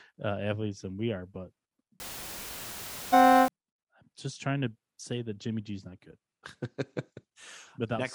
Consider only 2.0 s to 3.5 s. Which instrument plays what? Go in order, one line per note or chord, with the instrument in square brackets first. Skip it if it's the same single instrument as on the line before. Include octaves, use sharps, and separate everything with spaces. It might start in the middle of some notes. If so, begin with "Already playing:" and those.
[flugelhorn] C4 [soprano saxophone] F#5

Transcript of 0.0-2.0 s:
uh, athletes than we are but